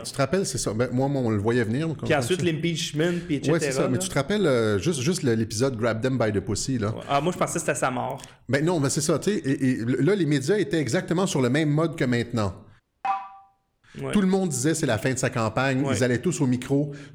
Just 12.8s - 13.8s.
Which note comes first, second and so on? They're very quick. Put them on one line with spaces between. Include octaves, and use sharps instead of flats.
G5 B5 D6